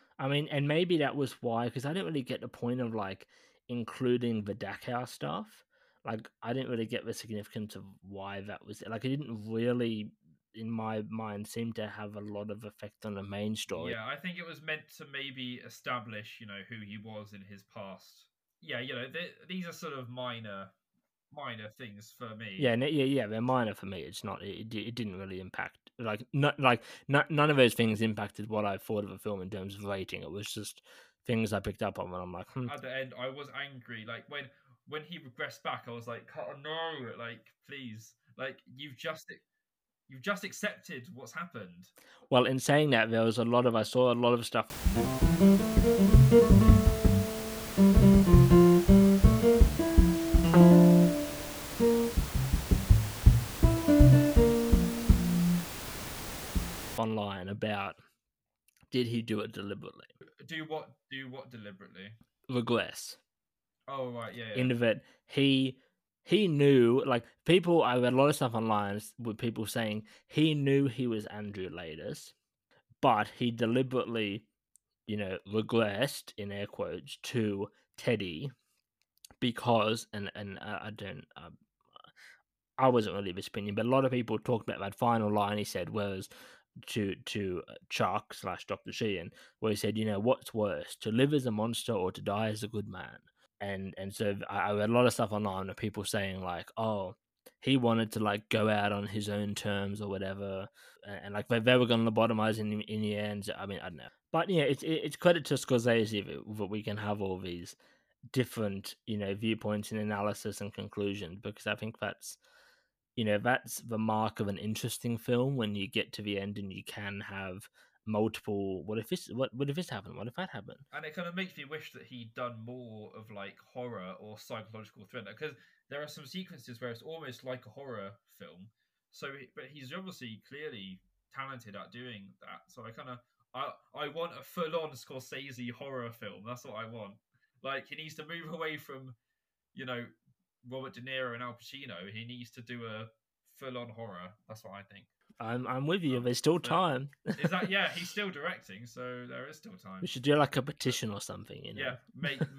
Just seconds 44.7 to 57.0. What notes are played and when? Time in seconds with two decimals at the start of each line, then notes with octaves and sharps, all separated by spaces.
44.85 G3
44.95 A#2
45.03 C3
45.21 E3 F3
45.40 G3
45.59 A3
45.77 F3
45.83 A#3
45.98 G3
46.08 A3
46.13 C3
46.31 A#3
46.41 A3
46.50 A2 G3
46.61 A3
46.68 G2
46.86 F2
47.05 G2
47.77 G3
47.94 C3 A3
48.02 G3
48.14 D3
48.26 F3
48.33 C3
48.50 A#2 F3
48.88 A#2 G3
49.24 A#2 A3
49.42 A#3
49.61 D3
49.79 E4
49.98 F3
50.34 F3
50.44 E3
50.53 F3
50.60 E4
50.71 D4
51.79 A#3
52.17 D3
52.35 C3
52.53 D3
52.71 G2
52.90 A2
53.26 A#2
53.63 A#2 E4
53.88 D4
54.00 C3
54.12 D4
54.36 D3 A#3
54.73 F3
55.09 F3
56.56 F3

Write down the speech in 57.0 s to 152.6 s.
online about did he do it deliberately? Do what? Do what deliberately? Regress. Oh right, yeah. yeah. Into that he he knew like people. I read a lot of stuff online with people saying he knew he was Andrew Laeddis, but he deliberately, you know, regressed in air quotes to Teddy because and and uh, I don't. Uh, I wasn't really of his opinion, but a lot of people talked about that final line he said was to to uh, Chuck slash Doctor Sheehan, where he said, you know, what's worse, to live as a monster or to die as a good man? And and so I, I read a lot of stuff online of people saying like, oh, he wanted to like go out on his own terms or whatever, and, and like they, they were going to lobotomize in in the end. I mean, I don't know, but yeah, it's it's credit to Scorsese that we can have all these different you know viewpoints and analysis and conclusions because I think that's you know that's the mark of an interesting film when you get to the end and you can have multiple what if this what, what if this happened? What if that happened? And it kind of makes me wish that he'd done more of like horror or psychological thriller because there are some sequences where it's almost like a horror film. So but he's obviously clearly talented at doing that. So i kind of i i want a full-on scorsese horror film. That's what i want. Like he needs to move away from you know Robert De Niro and Al Pacino. He needs to do a full-on horror. That's what I think. I'm I'm with you. Um, There's still time. is that yeah? He's still directing, so there is still time. We should do like a petition or something. You know? Yeah, make